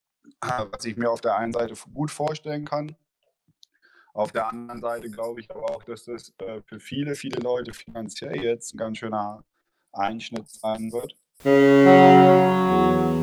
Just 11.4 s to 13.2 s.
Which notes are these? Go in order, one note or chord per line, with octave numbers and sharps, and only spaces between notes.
C#3
F#3
F#3
E2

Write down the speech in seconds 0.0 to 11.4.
Äh, Was ich mir auf der einen Seite gut vorstellen kann. Auf der anderen Seite glaube ich aber auch, dass das äh, für viele, viele Leute finanziell jetzt ein ganz schöner Einschnitt sein wird.